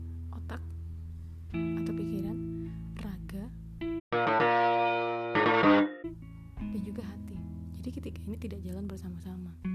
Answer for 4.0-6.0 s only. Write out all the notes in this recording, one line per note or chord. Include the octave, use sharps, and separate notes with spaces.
A#2
A2
A#2
G#2
A2
G2